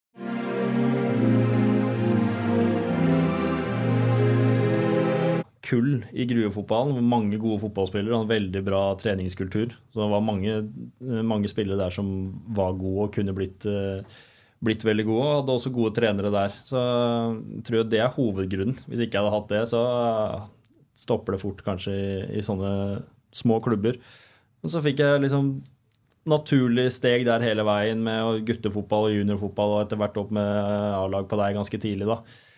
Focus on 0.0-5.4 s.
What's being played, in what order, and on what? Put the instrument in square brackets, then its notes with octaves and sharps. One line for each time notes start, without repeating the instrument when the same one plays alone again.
[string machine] C3 G3 A#3 F4
C#4
A#2 G#3 C4 E4
F4
G#2 F3 A#3 F4
E4
E2 E3 G3 C4 F4
G4
A#2 G#3 C4
G#4
C3 E3 G#3 C4 G#4
G4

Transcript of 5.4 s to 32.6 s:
kull i gruefotballen. Mange gode fotballspillere og en veldig bra treningskultur. Så det var mange, mange spillere der som var gode og kunne blitt eh, blitt veldig gode, og hadde også gode trenere der. Så jeg tror det er hovedgrunnen. Hvis ikke jeg hadde hatt det, så stopper det fort kanskje i, i sånne små klubber. Men så fikk jeg liksom naturlig steg der hele veien med guttefotball og juniorfotball og etter hvert opp med A-lag på deg ganske tidlig, da.